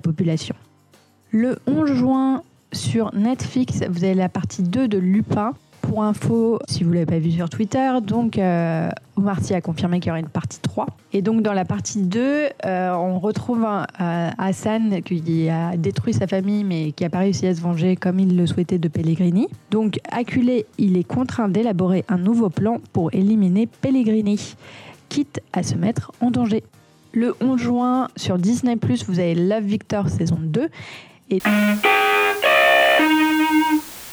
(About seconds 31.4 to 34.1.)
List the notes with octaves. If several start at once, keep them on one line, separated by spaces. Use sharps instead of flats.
G#3
G#4 G5
C#5 D#5
D#4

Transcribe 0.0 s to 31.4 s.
population. Le 11 juin sur Netflix, vous avez la partie 2 de Lupin. Pour info, si vous ne l'avez pas vu sur Twitter, donc euh, Omar a confirmé qu'il y aurait une partie 3. Et donc dans la partie 2, euh, on retrouve euh, Hassan qui a détruit sa famille mais qui n'a pas réussi à se venger comme il le souhaitait de Pellegrini. Donc acculé, il est contraint d'élaborer un nouveau plan pour éliminer Pellegrini, quitte à se mettre en danger. Le 11 juin sur Disney⁇ vous avez Love Victor saison 2 et